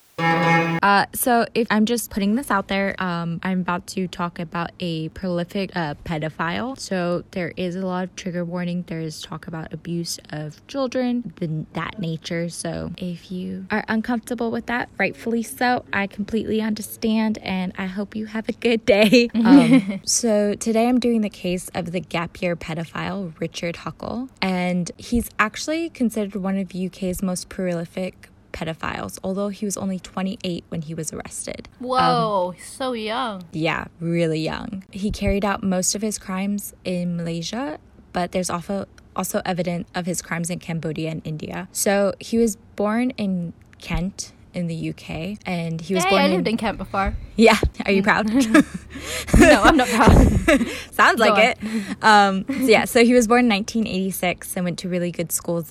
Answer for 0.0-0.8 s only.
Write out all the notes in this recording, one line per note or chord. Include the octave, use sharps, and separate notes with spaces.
E3
F2
E3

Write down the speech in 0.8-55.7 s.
Uh, so if I'm just putting this out there, um, I'm about to talk about a prolific uh, pedophile. So there is a lot of trigger warning. There is talk about abuse of children, the, that nature. So if you are uncomfortable with that, rightfully so. I completely understand, and I hope you have a good day. Um, so today I'm doing the case of the gap year pedophile Richard Huckle, and he's actually considered one of UK's most prolific pedophiles, although he was only 28 when he was arrested. Whoa, um, so young. Yeah, really young. He carried out most of his crimes in Malaysia, but there's also also evidence of his crimes in Cambodia and India. So he was born in Kent in the UK, and he was Hey, born I in lived in Kent before. yeah. Are you proud? no, I'm not proud. Sounds Go like it. Um, so yeah, so he was born in 1986 and went to really good schools